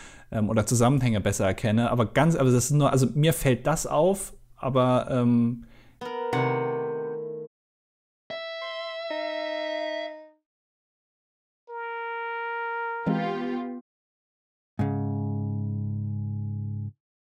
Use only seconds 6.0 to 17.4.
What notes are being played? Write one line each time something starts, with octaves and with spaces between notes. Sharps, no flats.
B3 A#4
C3 D#3 A3 E4 F#5
E5
C6
D#4
A#4
E3 G#3 B3 C4 F4 G4
G#2 C#3